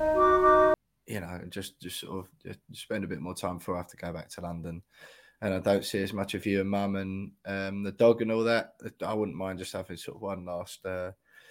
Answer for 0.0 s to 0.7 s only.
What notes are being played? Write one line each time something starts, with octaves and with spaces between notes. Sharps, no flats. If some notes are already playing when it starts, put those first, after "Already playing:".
Already playing: D#4
F#4 D6
D#4 D6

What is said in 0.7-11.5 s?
you know, just just sort of spend a bit more time before I have to go back to London. And I don't see as much of you and mum and um, the dog and all that. I wouldn't mind just having sort of one last uh,